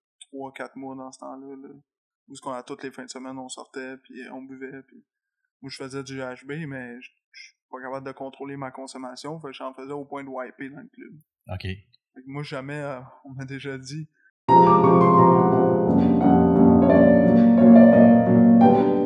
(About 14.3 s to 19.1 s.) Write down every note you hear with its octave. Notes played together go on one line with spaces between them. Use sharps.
C3 F3 G#3 C4 A#5
D6
C3 F3 G#3 C4 C#6
C6
C3 F3 G#3 C4 A#5
F#5
C3 F3 G#3 C4 F#5
F2 D3 G3 A#3 C#4
F2 D3 G3 A#3 C#4 F#5
F2 D3 G3 A#3 C#4
C#5
F2 D3 G3 A#3 C#4 D5
A#2 F#3 A#3
A#2 F#3 A#3 C#5
D5
A#2 F#3 A#3 D#5
A#2 F#3 A#3
D3 G3 B3 G5